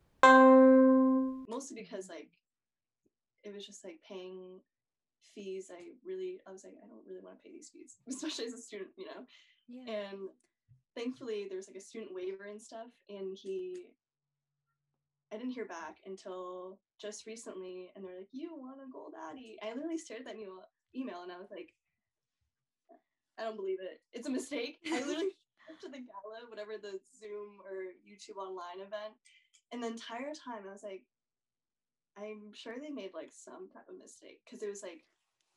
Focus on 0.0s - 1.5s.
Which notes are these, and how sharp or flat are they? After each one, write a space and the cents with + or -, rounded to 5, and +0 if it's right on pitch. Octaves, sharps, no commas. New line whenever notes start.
C4 +0 C5 +0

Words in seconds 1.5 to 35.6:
Mostly because like it was just like paying fees. I really, I was like, I don't really want to pay these fees, especially as a student, you know? Yeah. And thankfully there was like a student waiver and stuff. And he, I didn't hear back until just recently. And they're like, you want a Gold ADDY? I literally stared at that email, email and I was like, I don't believe it. It's a mistake. I literally to the gala, whatever the Zoom or YouTube online event. And the entire time I was like, I'm sure they made like some type of mistake because it was like